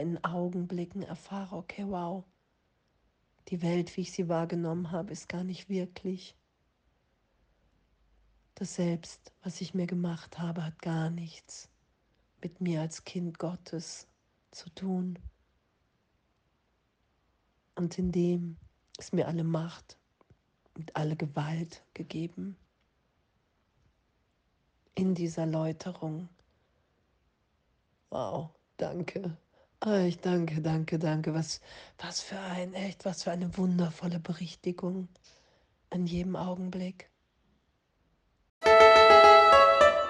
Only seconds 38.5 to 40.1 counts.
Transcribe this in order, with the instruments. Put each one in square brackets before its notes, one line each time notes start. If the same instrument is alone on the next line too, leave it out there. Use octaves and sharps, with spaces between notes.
[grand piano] A4 [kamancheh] E5
[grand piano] A4
A4
G#4
G#4
C#5
D5